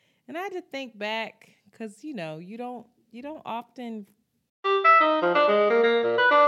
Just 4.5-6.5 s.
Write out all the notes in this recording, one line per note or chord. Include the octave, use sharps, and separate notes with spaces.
G4
E5
D#4
F3
D4
G#3
A#3
A#3
A#2
B4
D4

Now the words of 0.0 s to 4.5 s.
And i had to think back because you know you don't you don't often